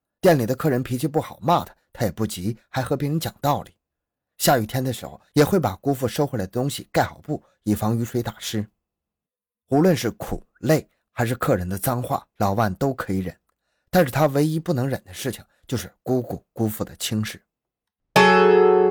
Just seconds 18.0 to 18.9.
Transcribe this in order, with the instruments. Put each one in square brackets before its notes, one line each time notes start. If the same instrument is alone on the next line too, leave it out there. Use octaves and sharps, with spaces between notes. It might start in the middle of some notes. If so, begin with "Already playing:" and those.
[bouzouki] F#3 G#4 A4